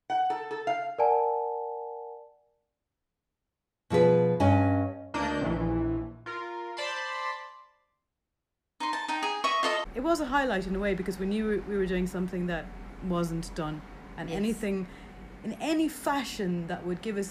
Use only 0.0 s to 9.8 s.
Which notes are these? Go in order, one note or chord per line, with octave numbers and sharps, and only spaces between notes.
F#5
A4
A4
F5
A#4 D5 F#5 G#5 A5
B2 F3 G#4 B4
G2 C#4 D4 D#5 G#5
D2 A#3 D4 D#5 G6
A#1 E3
F4 A#4
C5 D5 A5 B5 C6
D#4 C6
A5
D#4 G5
G#4
D#5 E5 C#6
F4 A4 D#5